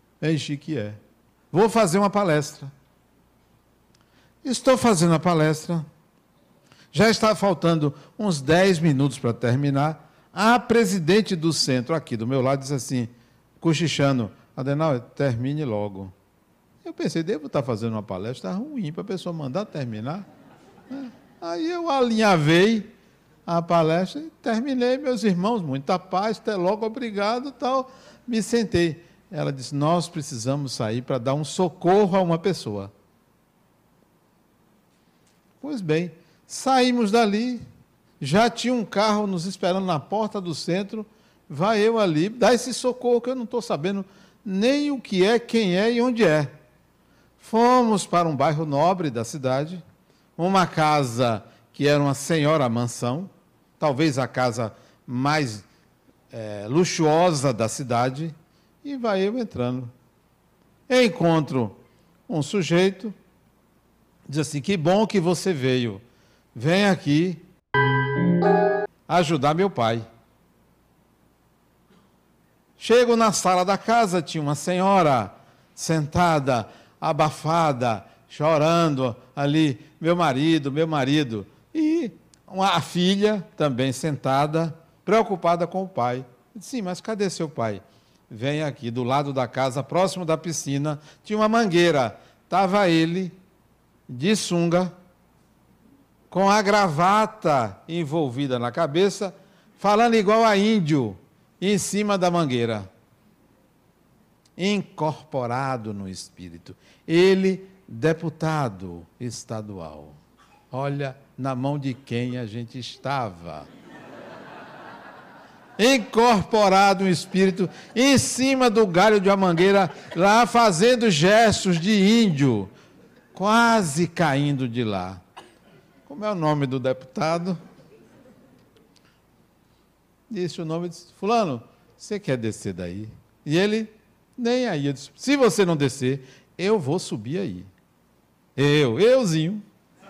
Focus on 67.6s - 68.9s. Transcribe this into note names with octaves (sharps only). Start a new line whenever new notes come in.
C3 G#4 G#5 B5 G6
F3 D4
G4 G#4 D#5 F#5 G#5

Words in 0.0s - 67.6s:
em Chiquié. Vou fazer uma palestra. Estou fazendo a palestra já está faltando uns 10 minutos para terminar. A presidente do centro, aqui do meu lado, diz assim, cochichando, Adenal, termine logo. Eu pensei, devo estar fazendo uma palestra ruim para a pessoa mandar terminar. É. Aí eu alinhavei a palestra e terminei, meus irmãos, muita paz, até logo, obrigado, tal. Me sentei. Ela disse: Nós precisamos sair para dar um socorro a uma pessoa. Pois bem, Saímos dali, já tinha um carro nos esperando na porta do centro. Vai eu ali, dá esse socorro que eu não estou sabendo nem o que é, quem é e onde é. Fomos para um bairro nobre da cidade, uma casa que era uma senhora mansão, talvez a casa mais é, luxuosa da cidade, e vai eu entrando. encontro um sujeito, diz assim: Que bom que você veio vem aqui